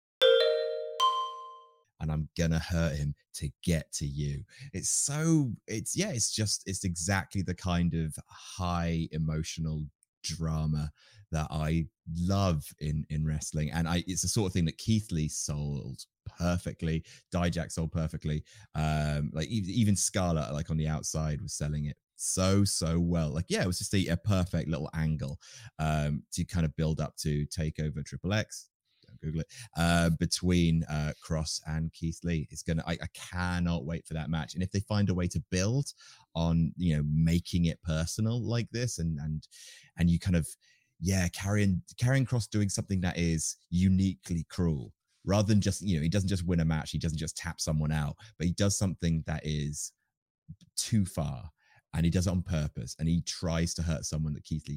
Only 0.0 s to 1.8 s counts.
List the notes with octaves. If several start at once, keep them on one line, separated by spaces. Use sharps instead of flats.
A#4 C5
D#5
C6